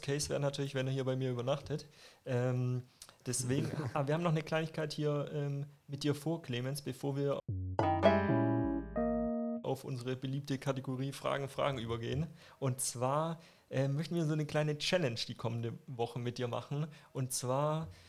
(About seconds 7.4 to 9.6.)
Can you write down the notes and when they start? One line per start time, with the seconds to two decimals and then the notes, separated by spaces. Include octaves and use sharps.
7.49 F#2
7.79 F#2 D#3 E4 B5
8.03 G3 G#3 E5
8.29 A#2 C#4 E4
8.64 A1
8.96 A#3 D#5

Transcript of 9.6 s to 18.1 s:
auf unsere beliebte Kategorie Fragen, Fragen übergehen. Und zwar ähm, möchten wir so eine kleine Challenge die kommende Woche mit dir machen. Und zwar